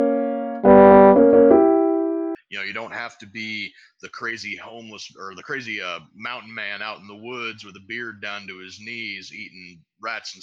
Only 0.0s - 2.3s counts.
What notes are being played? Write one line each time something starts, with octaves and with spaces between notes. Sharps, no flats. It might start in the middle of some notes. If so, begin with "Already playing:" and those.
Already playing: A#3 C#4
G3 B3
B3
A#3 C#4
A#3 C#4
E4 G4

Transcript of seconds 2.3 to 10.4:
You know, you don't have to be the crazy homeless or the crazy uh, mountain man out in the woods with a beard down to his knees eating rats and